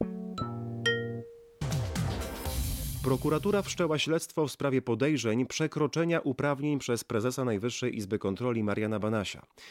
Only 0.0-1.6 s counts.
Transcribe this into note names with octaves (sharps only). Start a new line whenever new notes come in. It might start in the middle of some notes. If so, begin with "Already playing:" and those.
F#3 A3
G2 A#2 E6
A#4 A#6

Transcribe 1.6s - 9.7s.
Prokuratura wszczęła śledztwo w sprawie podejrzeń przekroczenia uprawnień przez prezesa Najwyższej Izby Kontroli Mariana Banasia.